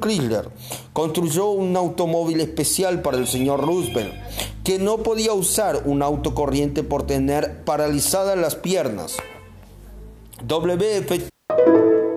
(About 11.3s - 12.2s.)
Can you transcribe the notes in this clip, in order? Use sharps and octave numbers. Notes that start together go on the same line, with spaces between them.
D#5
B4
E4
A4